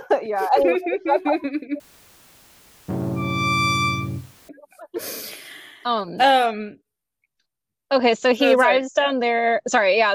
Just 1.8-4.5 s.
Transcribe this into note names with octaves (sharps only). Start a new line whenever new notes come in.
F#2 A2 C3
D6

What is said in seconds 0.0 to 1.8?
yeah.